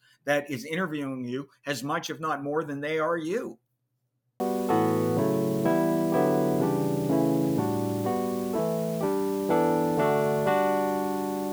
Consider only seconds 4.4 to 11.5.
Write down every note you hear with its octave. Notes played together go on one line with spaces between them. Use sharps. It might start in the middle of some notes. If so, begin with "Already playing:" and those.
Already playing: G3 B3 F#4
A2 E3 B3 F#4 A4
C#3 F#3 A3 E4
E3 G3 B3 E4
D3 F#3 B3 E4 G4
C#3 E3 G3 D4 G4
C#3 E3 A3 C#4 E4
A2 G3 D4 F#4
G3 B3 F#4
E3 A3 E4 A4
G3 D4 G4
E3 B3 D4 A4
D3 A3 D4 F#4 A4
G3 D4 F#4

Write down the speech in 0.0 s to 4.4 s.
that is interviewing you as much, if not more, than they are you.